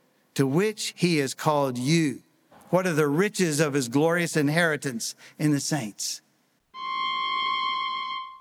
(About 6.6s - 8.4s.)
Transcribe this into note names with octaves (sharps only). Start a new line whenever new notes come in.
C6 C#6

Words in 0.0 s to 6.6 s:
to which he has called you. What are the riches of his glorious inheritance in the saints?